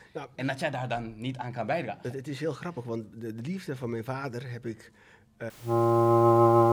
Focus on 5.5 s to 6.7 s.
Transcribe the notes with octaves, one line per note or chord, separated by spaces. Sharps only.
A#2